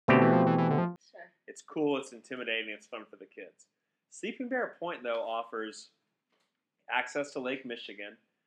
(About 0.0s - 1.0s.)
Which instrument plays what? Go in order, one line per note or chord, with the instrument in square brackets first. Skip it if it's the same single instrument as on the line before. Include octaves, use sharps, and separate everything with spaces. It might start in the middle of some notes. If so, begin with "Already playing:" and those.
[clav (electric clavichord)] B2 A3 C4 G4 [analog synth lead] D3
[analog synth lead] E3
F3
E3
E3
D3
F3